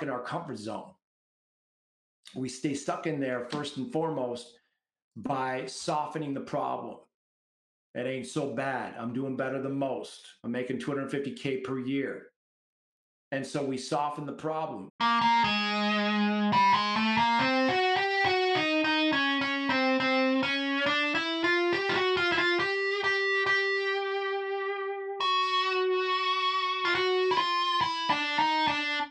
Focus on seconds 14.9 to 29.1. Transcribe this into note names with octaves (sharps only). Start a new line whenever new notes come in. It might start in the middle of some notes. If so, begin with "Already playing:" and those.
A#3
A#3
G#3
G3
G#3
A3
A#3
C4
F#4
G4
F#4
D#4
D#4
C#4
C#4
C4
C4
C#4
D4
E4
F4
G4
F4
F#4
F4
E4
F4
G4
G4
G4
F#4
F4
F#4
E4
F4
E4
D4
D#4
D4